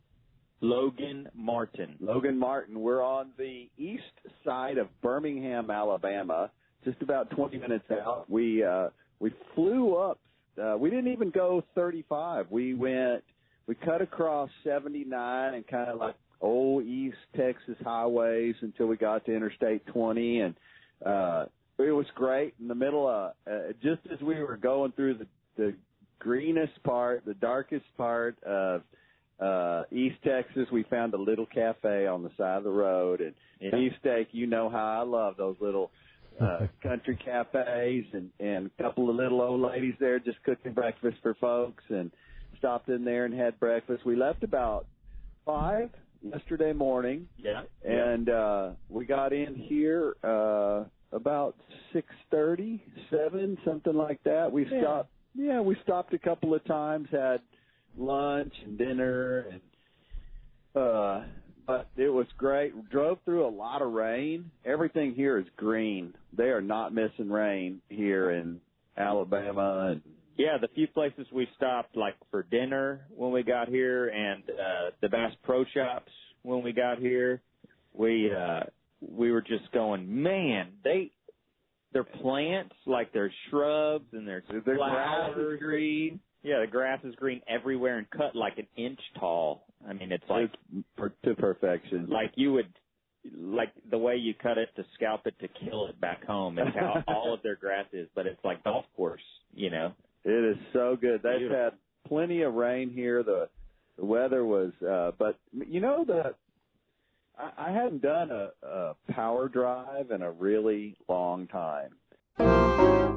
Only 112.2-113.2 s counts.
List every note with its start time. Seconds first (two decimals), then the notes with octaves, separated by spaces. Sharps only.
112.39 B1 F3 A#3 E4 G4 C5
112.78 G#1 C#4 D#4 E4 F#4 A#5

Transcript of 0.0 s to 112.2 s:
Logan Martin. Logan Martin. We're on the east side of Birmingham, Alabama, just about 20 minutes out. We uh, we flew up. Uh, we didn't even go 35. We went. We cut across 79 and kind of like old East Texas highways until we got to Interstate 20, and uh, it was great. In the middle of uh, just as we were going through the the greenest part, the darkest part of uh East Texas, we found a little cafe on the side of the road and Yeah. beefsteak, you know how I love those little uh country cafes and and a couple of little old ladies there just cooking breakfast for folks and stopped in there and had breakfast. We left about 5 yesterday morning Yeah. and uh we got in here uh about six thirty seven something like that we Yeah. stopped yeah we stopped a couple of times had lunch and dinner and uh but it was great. Drove through a lot of rain. Everything here is green. They are not missing rain here in alabama. And Yeah, the few places we stopped, like for dinner when we got here, and uh, the Bass Pro Shops when we got here, we uh, we were just going, man, they their plants like their shrubs and their flowers. green Yeah, the grass is green everywhere and cut like an inch tall. I mean, it's like it's per- to perfection like you would like the way you cut it to scalp it to kill it back home is how all of their grass is, but it's like golf course, you know. It is so good. They've Beautiful. had plenty of rain here. The the weather was, uh, but you know the I, I hadn't done a, a power drive in a really long time,